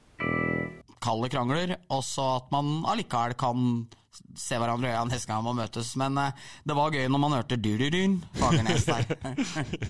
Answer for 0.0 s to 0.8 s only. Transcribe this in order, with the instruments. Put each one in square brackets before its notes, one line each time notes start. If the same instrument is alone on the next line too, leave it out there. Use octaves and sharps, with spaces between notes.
[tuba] E1 [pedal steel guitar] E4 D5